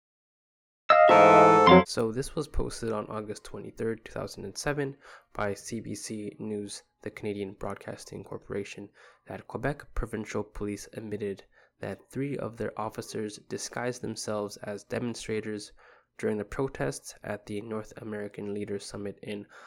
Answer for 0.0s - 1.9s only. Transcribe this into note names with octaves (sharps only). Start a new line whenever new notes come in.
D#5 F5 E6
G#2 E3 A3 A4 C5 E5 A#5
F2 F#3 E4 F5 C6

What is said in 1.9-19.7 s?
So, this was posted on August 23rd, 2007, by CBC News, the Canadian Broadcasting Corporation, that Quebec Provincial Police admitted that three of their officers disguised themselves as demonstrators during the protests at the North American Leaders Summit in